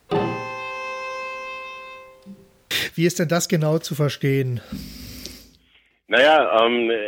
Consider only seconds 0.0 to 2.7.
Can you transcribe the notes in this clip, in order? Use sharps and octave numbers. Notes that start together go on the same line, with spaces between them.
A#1 E2 G4 C5 A5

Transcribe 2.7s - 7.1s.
Wie ist denn das genau zu verstehen? Naja, ähm,